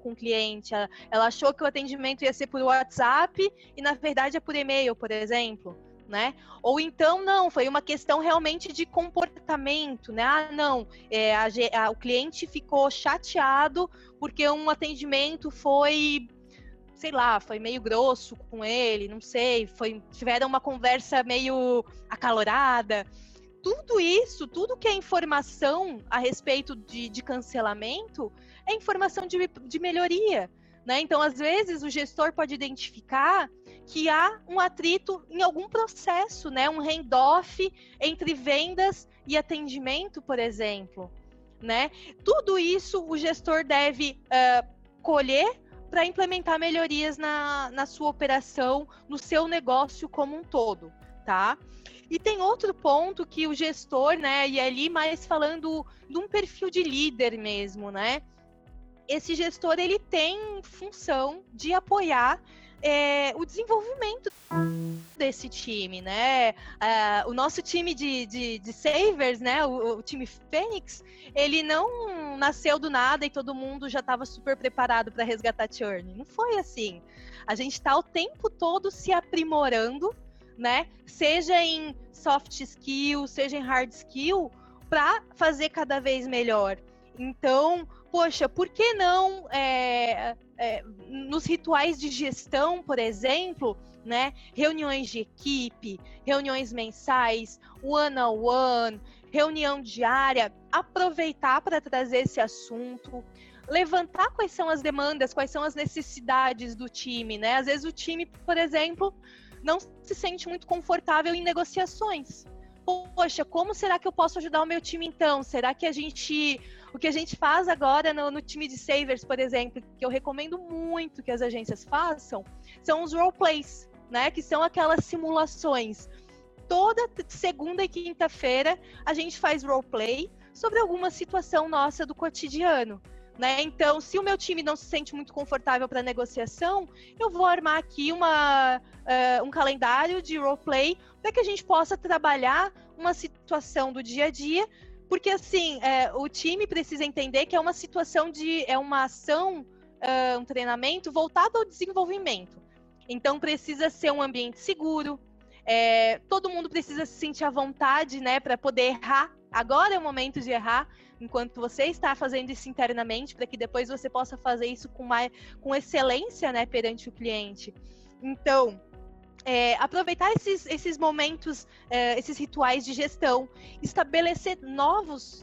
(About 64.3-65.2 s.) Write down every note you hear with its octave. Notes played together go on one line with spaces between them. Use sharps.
E3 E4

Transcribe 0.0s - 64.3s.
com o cliente. Ela, ela achou que o atendimento ia ser por WhatsApp e na verdade é por e-mail, por exemplo né? Ou então, não, foi uma questão realmente de comportamento, né? Ah, não, é, a, a, o cliente ficou chateado porque um atendimento foi sei lá, foi meio grosso com ele, não sei, foi, tiveram uma conversa meio acalorada. Tudo isso, tudo que é informação a respeito de, de cancelamento, é informação de, de melhoria. Né? Então, às vezes, o gestor pode identificar que há um atrito em algum processo, né? um handoff entre vendas e atendimento, por exemplo. Né? Tudo isso o gestor deve uh, colher para implementar melhorias na, na sua operação, no seu negócio como um todo. tá? E tem outro ponto que o gestor, né, e ali mais falando de um perfil de líder mesmo, né? Esse gestor ele tem função de apoiar é, o desenvolvimento